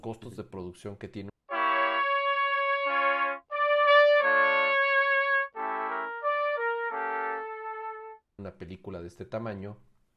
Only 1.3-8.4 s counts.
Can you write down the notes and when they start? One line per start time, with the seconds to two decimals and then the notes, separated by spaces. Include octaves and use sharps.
1.50 A#3 E4 G4 C#5
2.85 C#4 F4
3.52 D5
3.87 D5
4.21 A3 D4 F4 C#5
5.56 A3 C#4 E4 G4 A4
5.89 A#4
6.24 D5
6.57 A#4
6.90 A#3 C#4 G4 A4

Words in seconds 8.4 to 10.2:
una película de este tamaño.